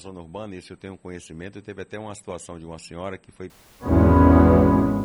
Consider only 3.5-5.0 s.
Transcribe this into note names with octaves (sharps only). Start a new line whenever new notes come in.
G#1 E2 B2 G#3 B3 C#4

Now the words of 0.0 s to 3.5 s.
zona urbana, isso eu tenho conhecimento, teve até uma situação de uma senhora que foi